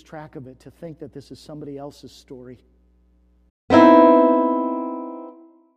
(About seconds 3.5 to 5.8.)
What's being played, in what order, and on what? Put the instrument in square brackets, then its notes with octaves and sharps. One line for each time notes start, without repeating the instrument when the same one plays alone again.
[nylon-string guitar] B3 C4 D#4 E4